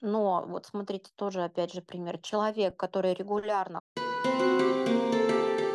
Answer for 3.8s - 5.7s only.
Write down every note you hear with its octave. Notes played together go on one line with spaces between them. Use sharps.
B4
C4
F#4
G4
A#3
A4
G4
G4